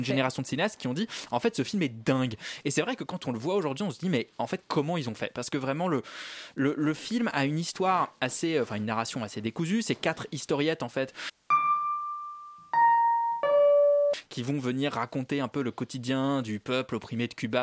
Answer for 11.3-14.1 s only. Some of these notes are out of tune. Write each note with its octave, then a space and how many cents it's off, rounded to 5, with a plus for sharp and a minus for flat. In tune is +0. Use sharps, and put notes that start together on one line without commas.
D6 +15
A#5 -5
D5 -30